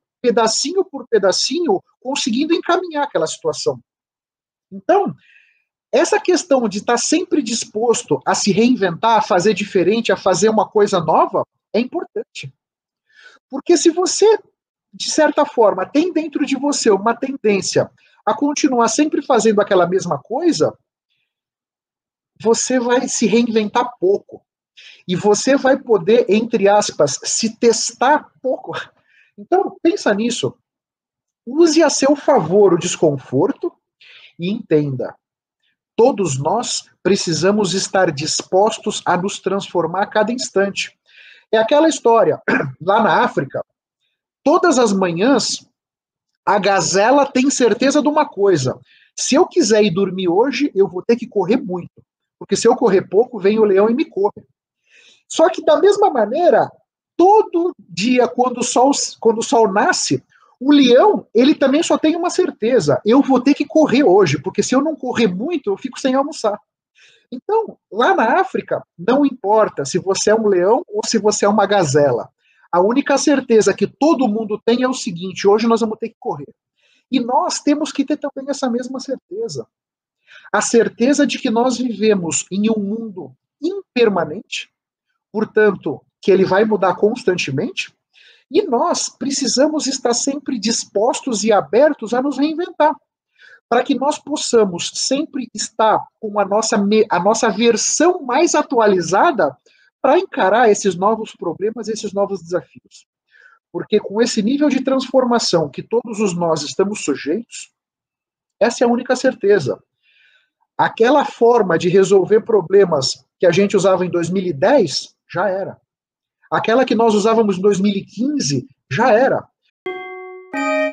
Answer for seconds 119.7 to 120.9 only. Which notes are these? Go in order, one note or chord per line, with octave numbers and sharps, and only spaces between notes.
F#4
C#4 D#5 D7